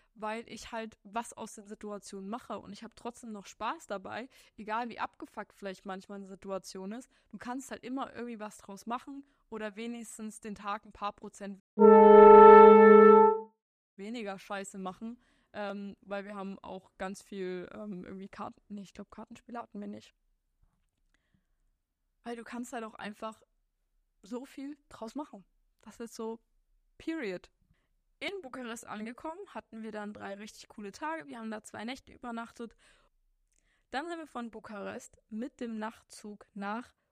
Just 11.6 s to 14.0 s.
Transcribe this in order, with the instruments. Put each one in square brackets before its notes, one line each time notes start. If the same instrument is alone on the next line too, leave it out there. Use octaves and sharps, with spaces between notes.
[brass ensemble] G#3 A4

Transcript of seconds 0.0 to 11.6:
weil ich halt was aus den Situationen mache und ich habe trotzdem noch Spaß dabei, egal wie abgefuckt vielleicht manchmal eine Situation ist. Du kannst halt immer irgendwie was draus machen oder wenigstens den Tag ein paar Prozent